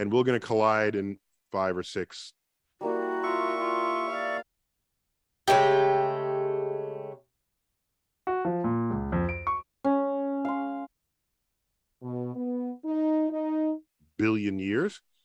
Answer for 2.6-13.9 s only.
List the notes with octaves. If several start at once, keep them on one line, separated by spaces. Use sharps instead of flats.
G3 A#3 E4 F#4
F4 E5 C#6
F4
D5 F5
C#3 G#3 A3 G4
F#4
F3
A#2
C#2
F2
D7
C#6
C#4
F5 C6
B2
B3
D#4
D#4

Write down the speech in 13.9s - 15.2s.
billion years.